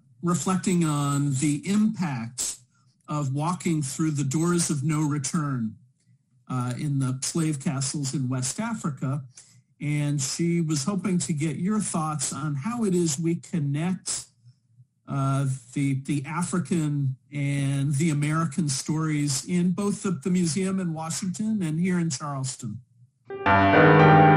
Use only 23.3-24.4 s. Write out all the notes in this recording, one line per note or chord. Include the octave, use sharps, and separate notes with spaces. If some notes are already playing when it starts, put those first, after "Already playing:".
Already playing: G4
G2
D#3 G#3 B3
G2 G4 G5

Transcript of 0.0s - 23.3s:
reflecting on the impact of walking through the doors of no return uh, in the slave castles in West Africa. And she was hoping to get your thoughts on how it is we connect uh, the, the African and the American stories in both the, the museum in Washington and here in Charleston.